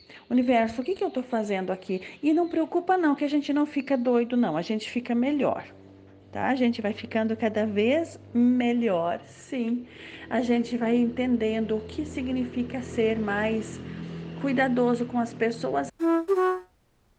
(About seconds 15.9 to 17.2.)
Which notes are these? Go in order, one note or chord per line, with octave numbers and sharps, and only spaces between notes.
E4
G4
F#4